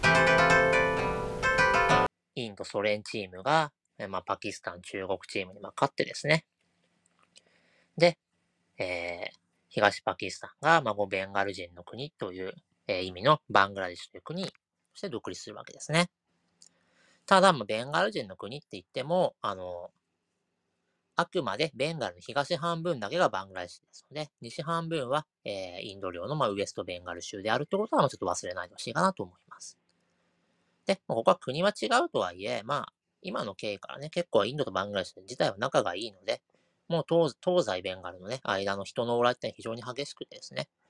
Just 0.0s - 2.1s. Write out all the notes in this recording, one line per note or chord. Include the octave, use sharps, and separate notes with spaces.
C3 E3 A3 G4 B4
A4 C5
G4 B4
F4 A4
A4 C5
B4 D5
B2 G3
A4 C5
G4 B4
F4 A4
A2 F3 B3 D4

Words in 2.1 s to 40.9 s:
インド、ソ連チームが、えー、まあ、パキスタン、中国チームに勝ってですね、えー、東パキスタンが、まあ、ベンガル人の国という、えー、意味のバングラデシュという国として独立するわけですね。ただ、まあ、ベンガル人の国って言っても、あの、あくまでベンガルの東半分だけがバングラデシュですので、西半分は、えー、インド領の、まあ、ウエストベンガル州であるってことは、ちょっと忘れないでほしいかなと思います。で、ここは国は違うとはいえ、まあ、今の経緯からね、結構インドとバングラデシュ自体は仲がいいので、もう東東西ベンガルのね、間の人の往来って非常に激しくてですね、